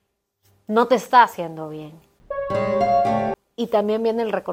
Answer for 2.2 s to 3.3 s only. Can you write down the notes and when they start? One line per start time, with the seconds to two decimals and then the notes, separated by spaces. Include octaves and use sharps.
2.30 C#5
2.50 G3 G#3
2.81 F5
3.05 D2 A3 G4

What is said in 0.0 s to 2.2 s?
no te está haciendo bien.